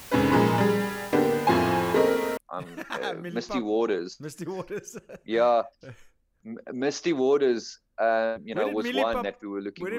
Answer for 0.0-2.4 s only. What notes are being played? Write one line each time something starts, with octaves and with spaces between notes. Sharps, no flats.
F1 G#2 D#3 C#4 B4
A#2 F3 G#3 A#5 B5
G3 G#4
D3 A#3 B3 D4 G4
F2 A2 F3 F4 C5 G#5
A3 A#3 C4 A#4 D#5